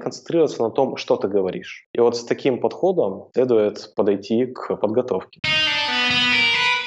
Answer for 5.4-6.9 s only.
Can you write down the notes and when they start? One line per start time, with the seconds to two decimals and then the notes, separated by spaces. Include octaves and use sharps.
5.45 D#4
5.67 D4
5.88 B3
6.11 B3
6.32 A#4
6.54 B4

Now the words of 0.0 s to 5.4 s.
концентрироваться на том, что ты говоришь. И вот с таким подходом следует подойти к подготовке.